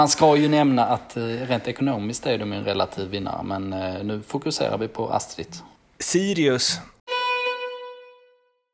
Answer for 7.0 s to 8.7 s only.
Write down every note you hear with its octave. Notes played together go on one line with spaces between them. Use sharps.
B4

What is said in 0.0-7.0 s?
Man ska ju nämna att eh, rent ekonomiskt är de en relativ vinnare, men eh, nu fokuserar vi på Astrid. Sirius,